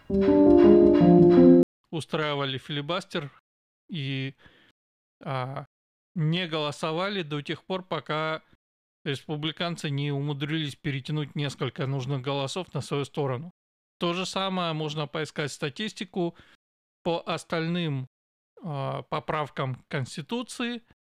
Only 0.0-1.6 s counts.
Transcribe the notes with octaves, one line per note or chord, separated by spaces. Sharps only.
G3
D4
F4
G#3
D4
F3
F3
C4